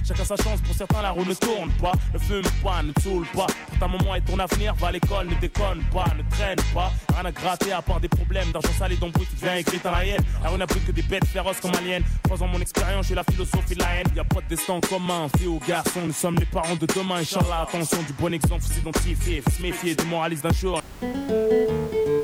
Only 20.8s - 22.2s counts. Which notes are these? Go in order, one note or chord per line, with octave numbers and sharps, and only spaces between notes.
B3
C#4
A3
B3
D#2
A4
D3